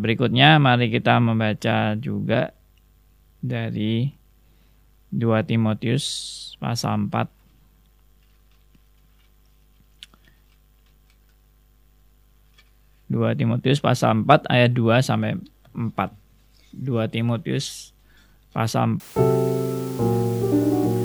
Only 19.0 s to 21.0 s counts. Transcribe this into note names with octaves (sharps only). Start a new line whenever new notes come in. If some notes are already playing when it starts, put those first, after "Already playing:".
C3 F#3 A4
A#2 F#3
G4
D4
D#4
F#4
A#2 F#3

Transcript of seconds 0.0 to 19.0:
berikutnya mari kita membaca juga dari 2 Timotius pasal 4 2 Timotius pasal 4 ayat 2 sampai 4. 2 Timotius pasal